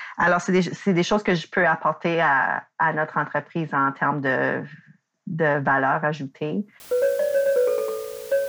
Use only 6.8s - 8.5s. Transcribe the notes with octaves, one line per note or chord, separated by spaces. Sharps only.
B4
C#5
D5
C#5
C#5
B4
A4
A4
A4
C#5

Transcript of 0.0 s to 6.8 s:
Alors, c'est des, des, choses que je peux apporter à, à notre entreprise en termes de de valeur ajoutée.